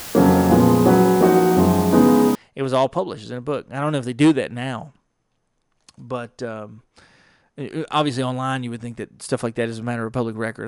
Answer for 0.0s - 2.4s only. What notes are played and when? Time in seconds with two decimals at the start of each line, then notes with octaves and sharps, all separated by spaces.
0.15 F2 C#3 F#3 A#3
0.49 A#2 F3 G#3 B3
0.85 F#3 C#4 F#4 B4
1.21 F3 A#3 D#4 F#4
1.56 F#2 F3 G#3
1.92 C#3 G#3 B3 D#4